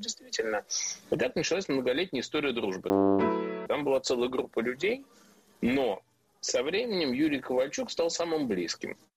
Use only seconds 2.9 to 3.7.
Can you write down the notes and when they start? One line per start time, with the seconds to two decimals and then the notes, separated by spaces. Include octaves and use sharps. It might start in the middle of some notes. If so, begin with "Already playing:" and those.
Already playing: G2 F#4
3.19 F#3 A3 E4 B4